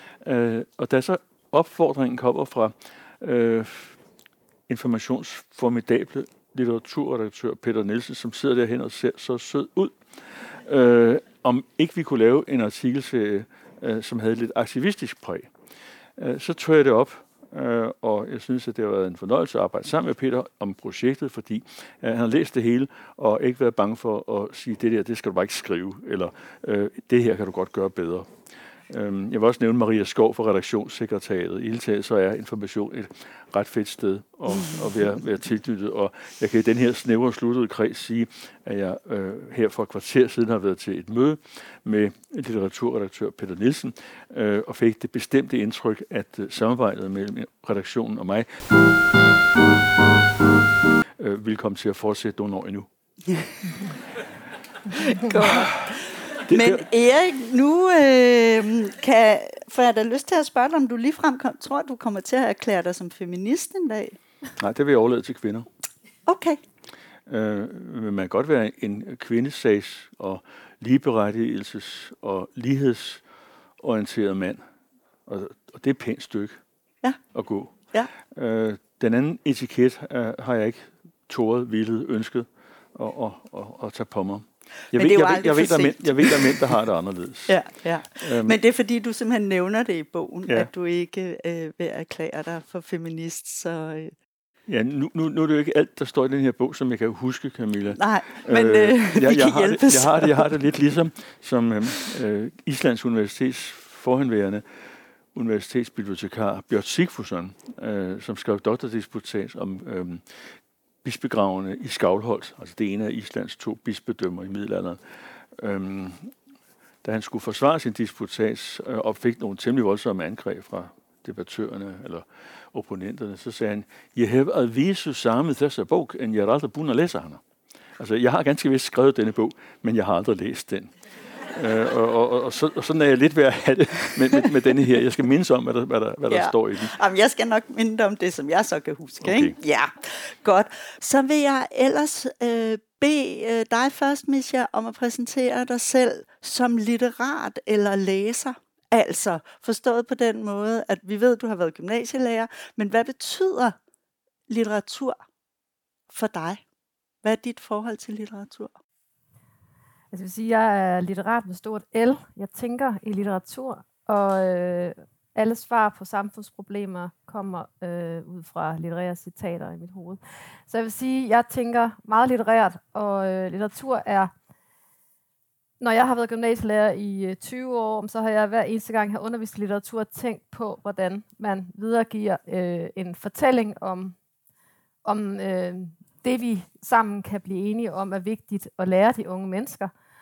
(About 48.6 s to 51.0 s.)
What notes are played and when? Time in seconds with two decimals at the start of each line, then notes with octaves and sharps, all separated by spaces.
48.71 A2 E3 G3 F5
49.13 A2 E3 G3 F5
49.55 G#2 D#3 G3 A#3 F#5
49.98 G#2 D#3 G3 A#3
50.40 G#2 D#3 G3 A#3 F5
50.83 D#3 G3 A#3